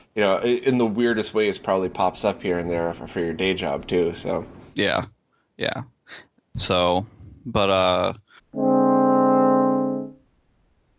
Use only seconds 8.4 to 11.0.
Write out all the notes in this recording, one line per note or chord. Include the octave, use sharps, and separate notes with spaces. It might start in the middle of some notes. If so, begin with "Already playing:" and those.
D3 G#3 C4